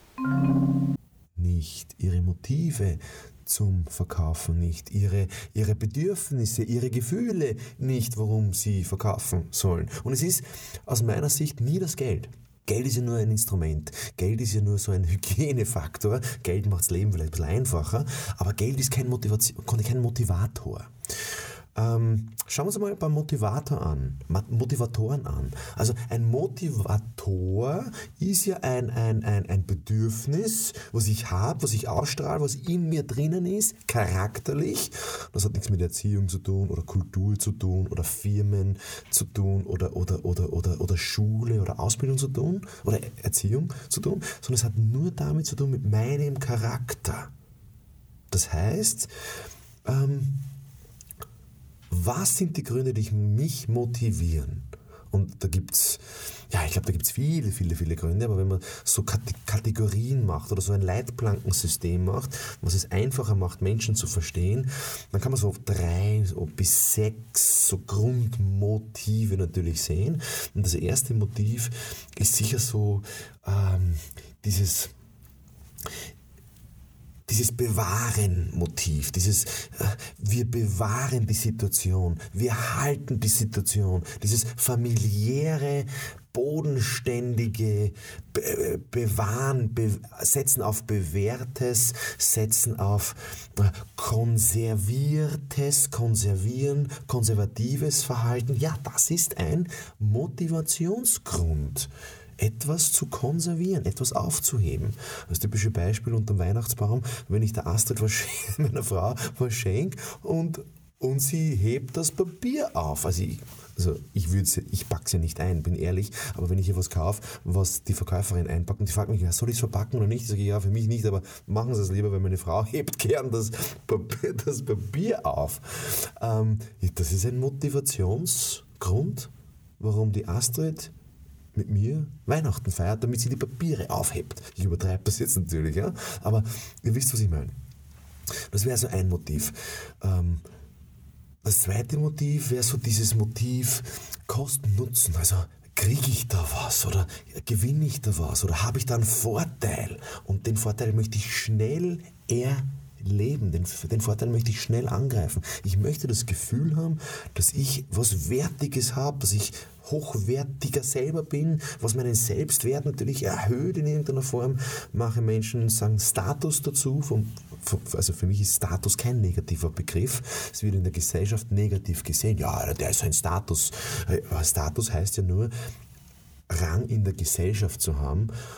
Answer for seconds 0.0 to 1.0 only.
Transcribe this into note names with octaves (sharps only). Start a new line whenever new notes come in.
C4
C#3
F3
C#4
C4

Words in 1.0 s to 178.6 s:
nicht, ihre Motive zum Verkaufen nicht, ihre, ihre Bedürfnisse, ihre Gefühle nicht, warum sie verkaufen sollen. Und es ist aus meiner Sicht nie das Geld. Geld ist ja nur ein Instrument. Geld ist ja nur so ein Hygienefaktor. Geld macht das Leben vielleicht ein bisschen einfacher, aber Geld ist kein, Motivation, kein Motivator. Ähm, schauen wir uns mal beim Motivator an, Motivatoren an. Also ein Motivator ist ja ein, ein, ein, ein Bedürfnis, was ich habe, was ich ausstrahle, was in mir drinnen ist, charakterlich. Das hat nichts mit Erziehung zu tun oder Kultur zu tun oder Firmen zu tun oder, oder, oder, oder, oder Schule oder Ausbildung zu tun oder Erziehung zu tun, sondern es hat nur damit zu tun mit meinem Charakter. Das heißt, ähm, was sind die Gründe, die mich motivieren? Und da gibt es, ja, ich glaube, da gibt es viele, viele, viele Gründe, aber wenn man so Kategorien macht oder so ein Leitplankensystem macht, was es einfacher macht, Menschen zu verstehen, dann kann man so drei so bis sechs so Grundmotive natürlich sehen. Und das erste Motiv ist sicher so ähm, dieses, dieses Bewahren-Motiv, dieses äh, wir bewahren die Situation, wir halten die Situation, dieses familiäre, bodenständige Be Bewahren, Be Setzen auf Bewährtes, Setzen auf äh, Konserviertes, Konservieren, konservatives Verhalten. Ja, das ist ein Motivationsgrund etwas zu konservieren, etwas aufzuheben. Das typische Beispiel unter dem Weihnachtsbaum, wenn ich der Astrid meiner Frau was schenke und, und sie hebt das Papier auf. Also ich, also ich, ich packe sie ja nicht ein, bin ehrlich, aber wenn ich hier was kaufe, was die Verkäuferin einpackt und die fragt mich, ja, soll ich es verpacken oder nicht? Ich sage, ja, für mich nicht, aber machen Sie es lieber, weil meine Frau hebt gern das Papier, das Papier auf. Ähm, das ist ein Motivationsgrund, warum die Astrid mit mir Weihnachten feiert, damit sie die Papiere aufhebt. Ich übertreibe das jetzt natürlich, ja? aber ihr wisst, was ich meine. Das wäre so ein Motiv. Ähm, das zweite Motiv wäre so dieses Motiv Kosten-Nutzen. Also kriege ich da was oder gewinne ich da was oder habe ich da einen Vorteil? Und den Vorteil möchte ich schnell erleben. Den, den Vorteil möchte ich schnell angreifen. Ich möchte das Gefühl haben, dass ich was Wertiges habe, dass ich hochwertiger selber bin, was meinen Selbstwert natürlich erhöht in irgendeiner Form. Manche Menschen sagen Status dazu. Vom, also für mich ist Status kein negativer Begriff. Es wird in der Gesellschaft negativ gesehen. Ja, der ist ein Status. Äh, Status heißt ja nur, Rang in der Gesellschaft zu haben.